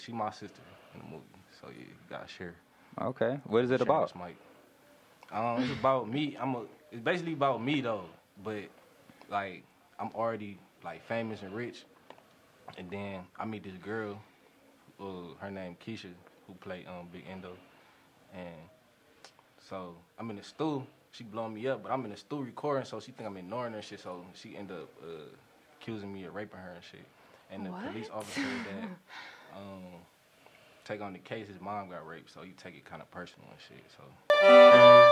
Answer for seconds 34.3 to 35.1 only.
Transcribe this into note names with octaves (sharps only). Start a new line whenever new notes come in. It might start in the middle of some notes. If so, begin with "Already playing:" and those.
Already playing: D5
G3 B3
B2 D5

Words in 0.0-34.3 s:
She my sister in the movie. So yeah, you gotta share. Okay. What is it Share about? mic. Um, it's about me. I'm a. It's basically about me though, but like I'm already like famous and rich, and then I meet this girl, uh, her name Keisha, who play um Big Endo, and so I'm in the stool. She blowing me up, but I'm in the stool recording, so she think I'm ignoring her and shit. So she end up uh, accusing me of raping her and shit. And the What? police officer that um, take on the case, his mom got raped, so you take it kind of personal and shit. So